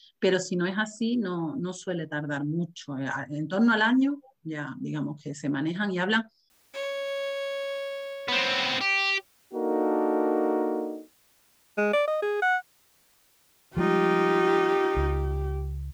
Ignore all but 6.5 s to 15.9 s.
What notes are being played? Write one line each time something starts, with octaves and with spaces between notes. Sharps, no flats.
C#5
B3 C4
G4
A#3 D4 D#4 F#4 A4 A#4
G#3
D5
D#5
G#4
F#5
F3 G3 G#3 D#4 F4 G4
C#2